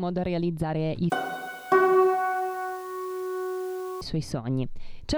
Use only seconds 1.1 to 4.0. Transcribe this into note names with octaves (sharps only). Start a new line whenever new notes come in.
F#5
F#4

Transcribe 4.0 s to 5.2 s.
suoi sogni. C'è